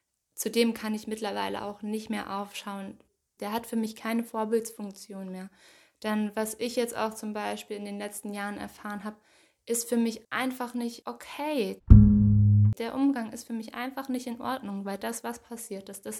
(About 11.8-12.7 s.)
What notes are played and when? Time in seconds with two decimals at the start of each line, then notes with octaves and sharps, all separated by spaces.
11.90 G#2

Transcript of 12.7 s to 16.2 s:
Der Umgang ist für mich einfach nicht in Ordnung, weil das, was passiert ist, das